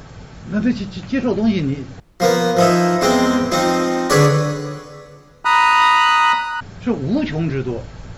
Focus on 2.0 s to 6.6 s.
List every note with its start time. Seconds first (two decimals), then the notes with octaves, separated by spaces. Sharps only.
2.20 F3 A#3 B3
2.57 F3 D#4 E4
3.01 E2 G#3 C4 G5
3.52 F3 C4 D#4
4.10 D3 G#4 B4 C#5 D5
5.45 A#5 B5 D#6 F#6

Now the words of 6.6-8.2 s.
是无穷之多。